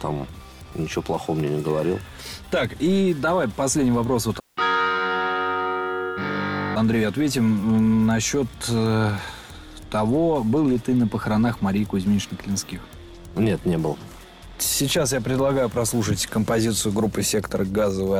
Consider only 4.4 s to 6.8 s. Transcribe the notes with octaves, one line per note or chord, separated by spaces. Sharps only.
F#4 A#4 D#6 F6 G#6
G2 D3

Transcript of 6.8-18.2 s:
Андрей ответим насчет э, того, был ли ты на похоронах Марии Кузьминичны Клинских? Нет, не был. Сейчас я предлагаю прослушать композицию группы «Сектор газовой